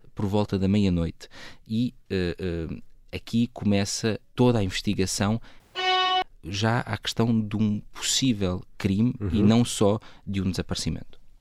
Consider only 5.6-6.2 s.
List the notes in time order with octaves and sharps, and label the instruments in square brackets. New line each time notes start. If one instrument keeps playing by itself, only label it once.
[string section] F#4